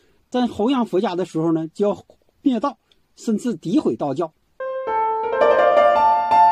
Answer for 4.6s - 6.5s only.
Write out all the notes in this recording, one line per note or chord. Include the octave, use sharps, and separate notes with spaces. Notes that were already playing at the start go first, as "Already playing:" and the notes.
Already playing: C5
A4
A#4
A4 C5
A#4 D5
C5 D#5
D5 F5
D5 F5
F5 A5
F5 A5